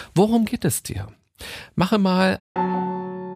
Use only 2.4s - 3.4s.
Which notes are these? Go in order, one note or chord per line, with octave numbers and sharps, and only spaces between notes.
F#3 A5
F#3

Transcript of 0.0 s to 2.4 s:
Worum geht es dir? Mache mal